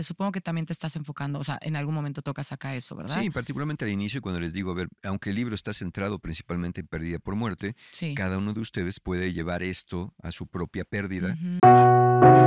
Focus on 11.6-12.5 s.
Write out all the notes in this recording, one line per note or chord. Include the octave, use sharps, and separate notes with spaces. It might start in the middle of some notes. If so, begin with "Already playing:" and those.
B2 F#4 F#5
C3 D#3 F#4 F#5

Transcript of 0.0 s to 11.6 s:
Supongo que también te estás enfocando, o sea, en algún momento tocas acá eso, ¿verdad? Sí, particularmente al inicio, cuando les digo, a ver, aunque el libro está centrado principalmente en pérdida por muerte, Sí. cada uno de ustedes puede llevar esto a su propia pérdida,